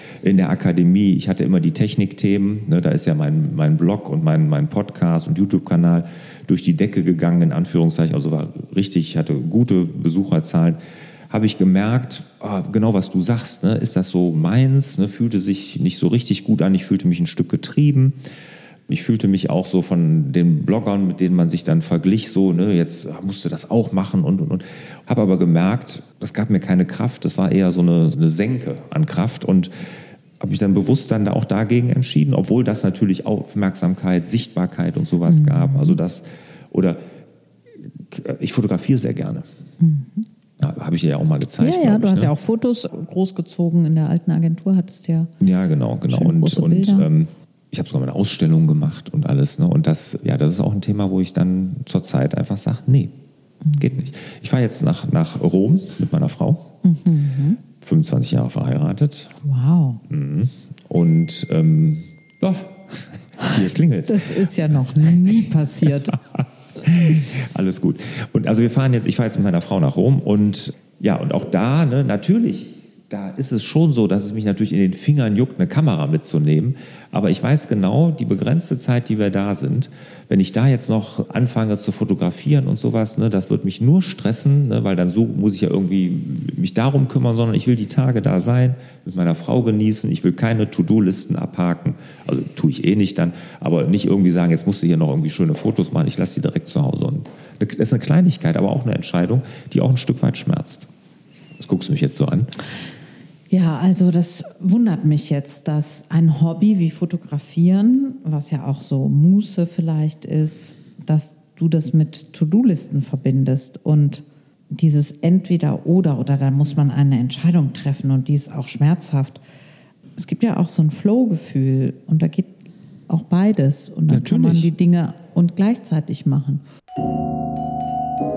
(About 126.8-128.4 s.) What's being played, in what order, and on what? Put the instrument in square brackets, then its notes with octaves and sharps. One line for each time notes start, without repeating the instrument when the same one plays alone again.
[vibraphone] F#5
[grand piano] F1 D#2 D3 F#3 [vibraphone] F5
[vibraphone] F#5
F#5
F5
[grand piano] D3 G#3 B3 [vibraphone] D#5